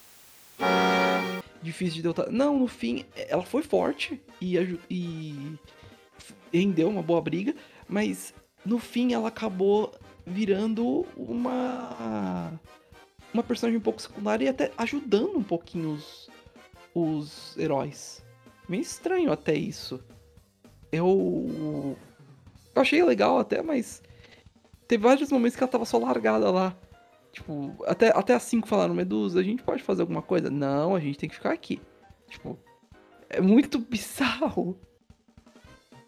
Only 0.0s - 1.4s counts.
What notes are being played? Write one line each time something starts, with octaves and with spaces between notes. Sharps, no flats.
F#3 A3 B3 C#4 G4 A#4